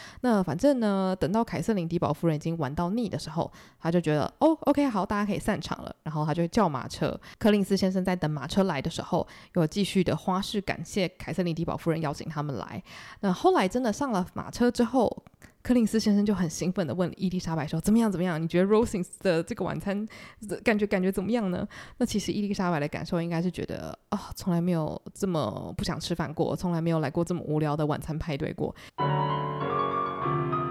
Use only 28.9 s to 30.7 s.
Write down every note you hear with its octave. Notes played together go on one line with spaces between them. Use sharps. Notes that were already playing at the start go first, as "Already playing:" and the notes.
D2 D3 F#3 A3 C#4 B5
A#5
B5
C6
F#2 C#3 F#3 A#3 C#4 C#6
D6
C#6
D6
C#6
D2 C3 F3 D6
D#6